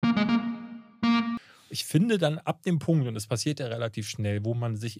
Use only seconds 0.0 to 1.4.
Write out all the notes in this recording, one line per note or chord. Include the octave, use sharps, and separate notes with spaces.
A#3
G#3
A#3
A#3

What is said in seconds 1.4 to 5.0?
Ich finde dann ab dem Punkt, und es passiert ja relativ schnell, wo man sich